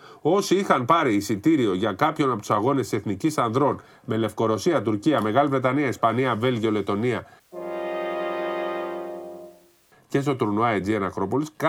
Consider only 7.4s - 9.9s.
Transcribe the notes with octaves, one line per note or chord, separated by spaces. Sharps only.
F#2 F3 G3 F4 C#5 D#5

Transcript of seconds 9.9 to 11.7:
και στο τουρνουά Αιτζίαν Ακρόπολη,